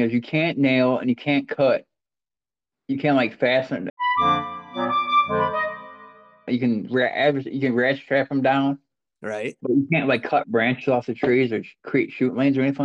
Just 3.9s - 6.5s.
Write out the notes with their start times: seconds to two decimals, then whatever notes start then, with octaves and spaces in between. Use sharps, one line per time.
4.00 B5
4.17 F2 D3 F3 A#3 D4 D6
4.72 A#2 F#3 B3 D6
4.90 D6
5.07 D6
5.26 F2 D3 F3 G#3
5.39 B5
5.53 D#5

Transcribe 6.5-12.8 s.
You can You can ratchet strap them down, Right. but you can't like cut branches off the trees or create shoot lanes or anything